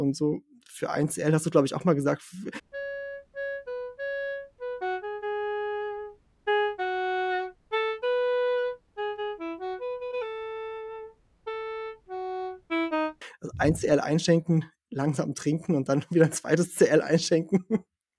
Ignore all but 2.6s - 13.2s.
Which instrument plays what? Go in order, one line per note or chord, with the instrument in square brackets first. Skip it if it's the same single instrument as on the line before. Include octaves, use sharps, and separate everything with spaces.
[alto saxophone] C#5
C#5
B4
C#5
B4
F#4
G#4
G#4
G#4
F#4
A4
B4
G#4
G#4
E4
F#4
B4
B4
B4
A4
A4
F#4
E4
D#4